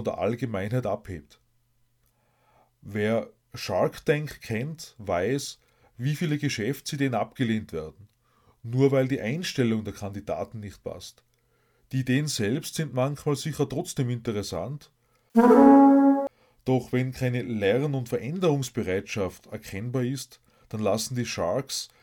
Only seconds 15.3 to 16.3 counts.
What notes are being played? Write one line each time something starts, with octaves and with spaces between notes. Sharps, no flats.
A#3
B3
A4
C#4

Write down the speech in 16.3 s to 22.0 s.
doch wenn keine Lern- und Veränderungsbereitschaft erkennbar ist, dann lassen die Sharks